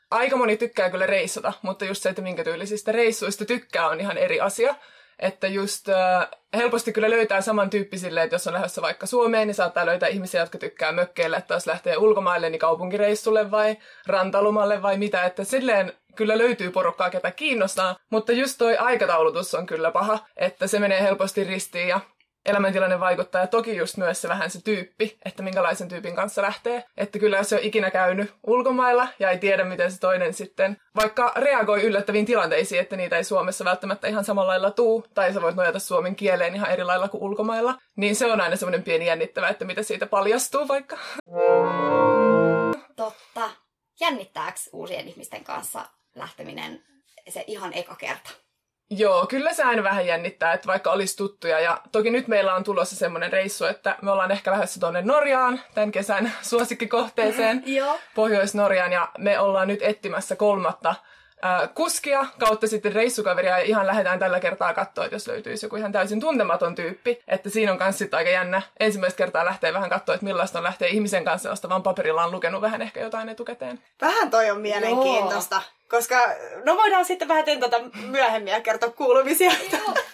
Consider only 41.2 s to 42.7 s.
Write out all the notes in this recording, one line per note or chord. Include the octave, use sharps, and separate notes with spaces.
F3
A#4 C5
D3 C5
B4 C#5
D3
A2 A#4 C5
A2
E3
A2